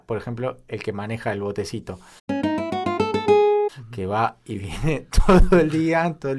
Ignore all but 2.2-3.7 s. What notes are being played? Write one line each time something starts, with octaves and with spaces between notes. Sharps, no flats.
C#4
D#4
E4
F#4
F4
A4
A4
G#4